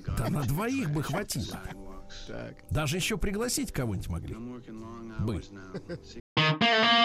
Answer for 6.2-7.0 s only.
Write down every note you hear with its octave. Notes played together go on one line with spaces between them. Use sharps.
D#3
A#3
A3
A#3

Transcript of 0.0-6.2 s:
Да на двоих бы хватило. Так. Даже еще пригласить кого-нибудь могли. Бы.